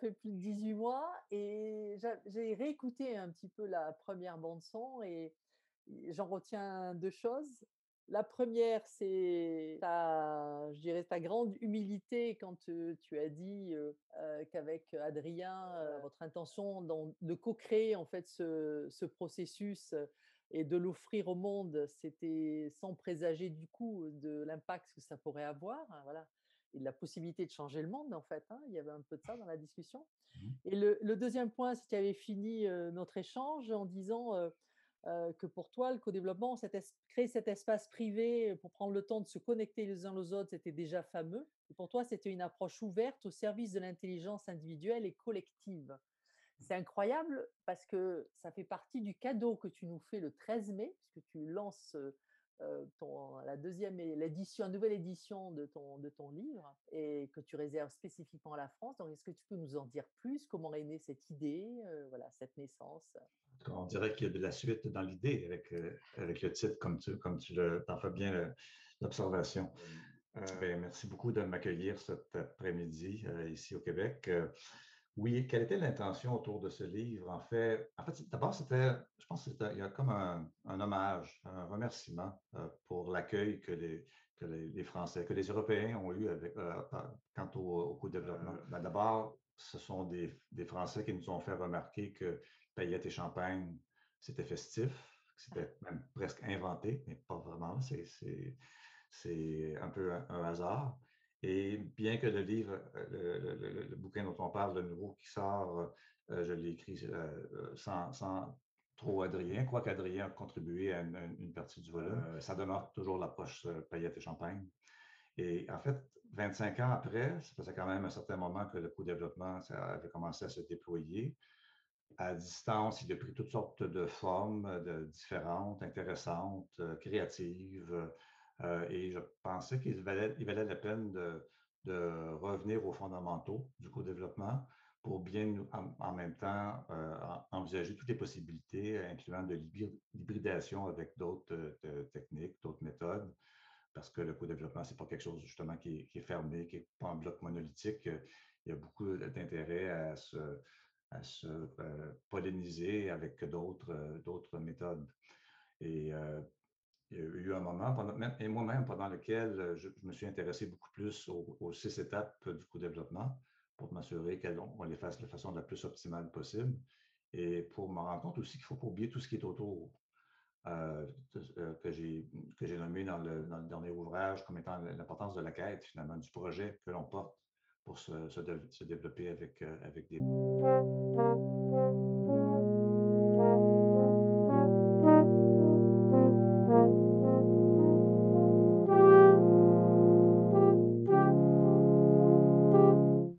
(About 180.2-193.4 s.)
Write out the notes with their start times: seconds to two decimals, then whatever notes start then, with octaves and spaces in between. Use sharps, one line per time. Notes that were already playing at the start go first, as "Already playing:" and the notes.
Already playing: C3 G3
180.61 C4
181.16 A#3
181.71 C4
182.26 A#2 G#3 C#4
183.36 A#3
183.92 C4
184.47 A#2 G3 C#4
185.02 D#4
185.57 D#4
186.12 C4
186.67 A#2 F3 G#3 A#3
187.22 C4
187.77 D#4
188.32 F4
188.88 A#2 F3 G#3 G4
190.52 G4
191.07 C#3 F3 G#3 G4
191.63 G4
192.18 F4
192.73 G4